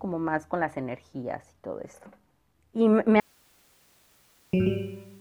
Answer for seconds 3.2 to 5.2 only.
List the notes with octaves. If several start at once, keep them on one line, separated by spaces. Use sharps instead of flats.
F#3
G#2
G3